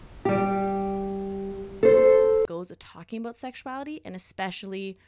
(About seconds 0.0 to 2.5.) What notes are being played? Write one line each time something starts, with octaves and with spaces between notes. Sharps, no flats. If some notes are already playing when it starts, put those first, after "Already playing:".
G3 G4
A4 C5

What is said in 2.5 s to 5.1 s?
goes with talking about sexuality and especially